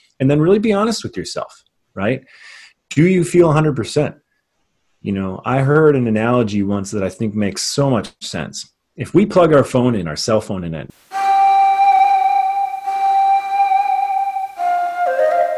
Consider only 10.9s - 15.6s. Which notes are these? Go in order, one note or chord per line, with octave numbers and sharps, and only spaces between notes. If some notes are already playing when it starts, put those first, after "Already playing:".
G5
G5
F5
C5
D#5
F5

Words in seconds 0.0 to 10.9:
And then really be honest with yourself, right? Do you feel 100%? You know, I heard an analogy once that I think makes so much sense. If we plug our phone in, our cell phone in at